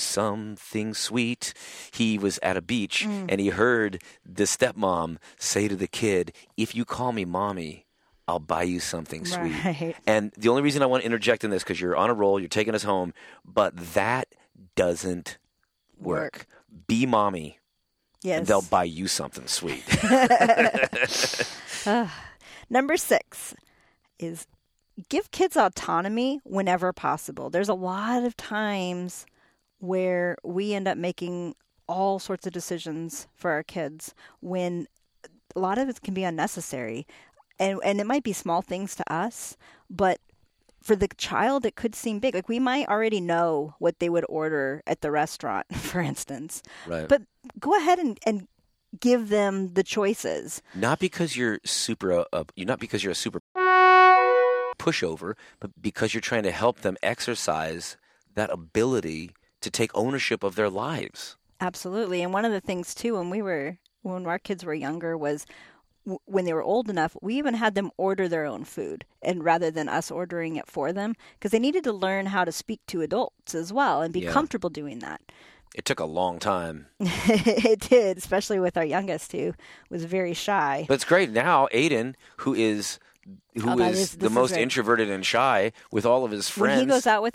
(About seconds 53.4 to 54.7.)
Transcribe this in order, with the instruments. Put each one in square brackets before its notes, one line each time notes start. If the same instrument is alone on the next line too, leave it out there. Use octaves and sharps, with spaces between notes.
[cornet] F#4
B4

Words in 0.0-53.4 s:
something sweet. He was at a beach mm. and he heard the stepmom say to the kid, If you call me mommy, I'll buy you something sweet. Right. And the only reason I want to interject in this because you're on a roll, you're taking us home, but that doesn't work. Be mommy, Yes. and they'll buy you something sweet. Ah. Number six is give kids autonomy whenever possible. There's a lot of times where we end up making all sorts of decisions for our kids when a lot of it can be unnecessary. And and it might be small things to us, but for the child it could seem big. Like we might already know what they would order at the restaurant, for instance. Right. But go ahead and, and give them the choices. not because you're super, uh, uh, you're not because you're a super